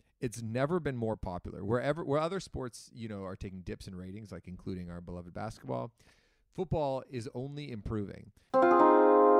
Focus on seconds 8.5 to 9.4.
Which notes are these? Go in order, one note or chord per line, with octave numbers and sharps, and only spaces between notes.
C4
F4
G#4
D#4